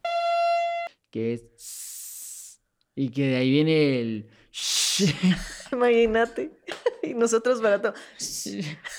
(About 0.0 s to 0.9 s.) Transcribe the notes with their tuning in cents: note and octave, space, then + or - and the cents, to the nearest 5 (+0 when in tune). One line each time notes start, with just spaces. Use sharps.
F5 -35